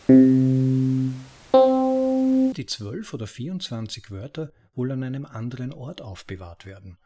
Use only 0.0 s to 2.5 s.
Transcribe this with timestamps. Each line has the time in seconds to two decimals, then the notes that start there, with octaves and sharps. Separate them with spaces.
0.09 C3
1.54 C4